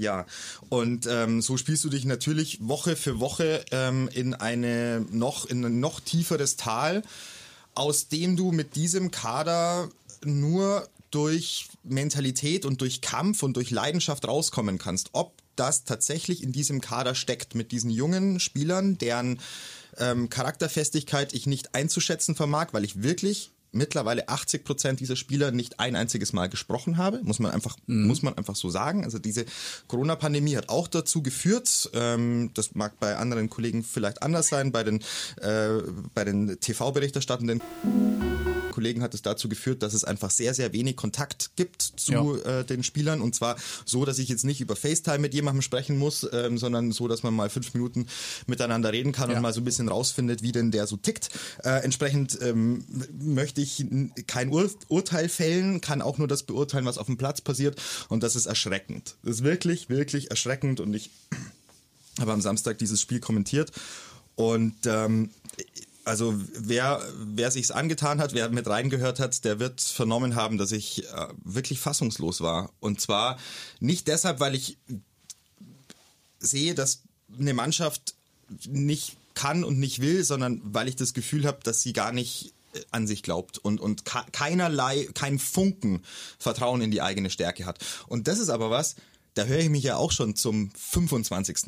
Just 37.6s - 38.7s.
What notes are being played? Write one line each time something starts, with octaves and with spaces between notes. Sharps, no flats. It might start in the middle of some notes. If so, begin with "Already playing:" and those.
Already playing: E4 F4
G#3 B3
D2 F#4
F#4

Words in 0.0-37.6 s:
ja. Und ähm, so spielst du dich natürlich Woche für Woche ähm, in eine noch in ein noch tieferes Tal, aus dem du mit diesem Kader nur durch Mentalität und durch Kampf und durch Leidenschaft rauskommen kannst. Ob das tatsächlich in diesem Kader steckt mit diesen jungen Spielern, deren ähm, Charakterfestigkeit ich nicht einzuschätzen vermag, weil ich wirklich mittlerweile 80 Prozent dieser Spieler nicht ein einziges Mal gesprochen habe, muss man einfach muss man einfach so sagen. Also diese Corona-Pandemie hat auch dazu geführt. Ähm, das mag bei anderen Kollegen vielleicht anders sein. Bei den äh, bei den TV-Berichterstattenden